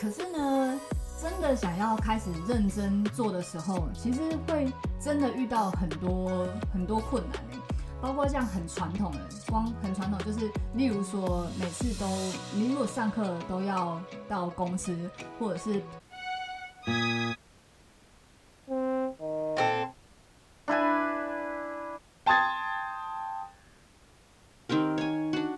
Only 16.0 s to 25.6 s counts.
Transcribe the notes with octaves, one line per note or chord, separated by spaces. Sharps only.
F#5
A#2 D#6 G#6 B6
C4
D#3
A#2 C4 A4
D4 E4 B4 G#5
G5 A5 C6 D#6 G#6 A6
D#3 C4 G4 A#4
C#5 G#5
D4 F#4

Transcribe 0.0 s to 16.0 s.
可是呢，真的想要开始认真做的时候，其实会真的遇到很多很多困难。包括像很传统的，光很传统就是，例如说每次都，你如果上课都要到公司，或者是